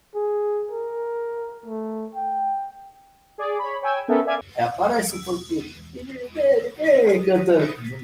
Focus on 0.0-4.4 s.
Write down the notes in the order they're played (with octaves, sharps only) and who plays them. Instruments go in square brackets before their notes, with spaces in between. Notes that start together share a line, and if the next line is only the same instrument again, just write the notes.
[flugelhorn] G#4
A#4
A3
G5
[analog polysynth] G#4 D5
C#5 B5
C#5 G5 G#5 E6 G#6
B3 C#4 A4 A#4 E5
D5 E5 F5 G#5 D6 G#6